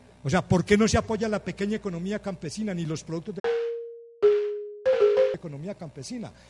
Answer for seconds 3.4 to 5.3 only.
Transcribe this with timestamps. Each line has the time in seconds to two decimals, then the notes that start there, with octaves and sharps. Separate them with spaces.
3.44 A#4
4.23 G#4
4.86 C5
4.93 A#4
5.00 G#4
5.17 C5